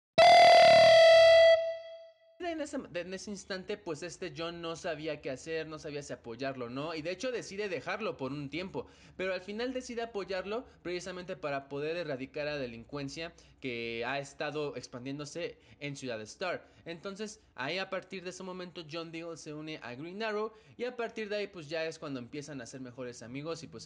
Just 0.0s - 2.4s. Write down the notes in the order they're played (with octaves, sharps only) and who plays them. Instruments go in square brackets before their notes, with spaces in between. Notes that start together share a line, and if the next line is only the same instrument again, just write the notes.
[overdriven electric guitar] E5 F5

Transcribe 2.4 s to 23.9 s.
de en ese, de en ese instante, pues este John no sabía qué hacer, no sabía si apoyarlo no, y de hecho decide dejarlo por un tiempo, pero al final decide apoyarlo precisamente para poder erradicar la delincuencia que ha estado expandiéndose en Ciudad Star. Entonces, ahí a partir de ese momento John Diggle se une a Green Arrow y a partir de ahí pues ya es cuando empiezan a ser mejores amigos y pues